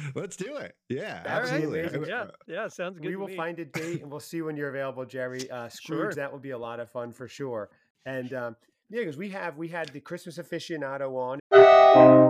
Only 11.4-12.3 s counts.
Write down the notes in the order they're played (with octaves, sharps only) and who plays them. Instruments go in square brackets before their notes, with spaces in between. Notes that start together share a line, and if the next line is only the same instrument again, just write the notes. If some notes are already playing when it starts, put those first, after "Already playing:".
[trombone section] G4 [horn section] D#5 E5 F#5
[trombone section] C3 C4 D#4